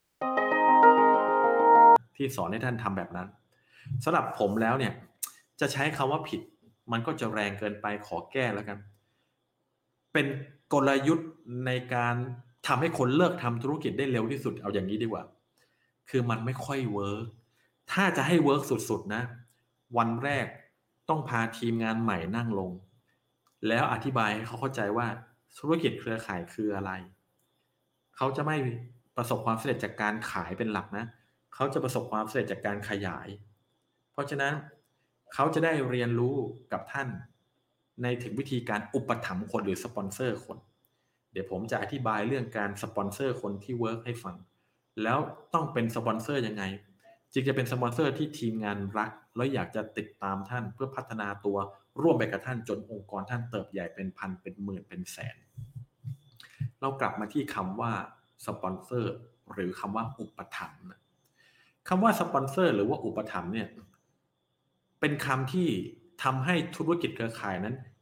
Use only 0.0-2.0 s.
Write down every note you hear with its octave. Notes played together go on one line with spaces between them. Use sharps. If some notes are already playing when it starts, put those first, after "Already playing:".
C4 D#5
G#3 D#5
D#4 D#5
C4
C4 A#4
G#3
C4
G#3
A#3
D#4
A#3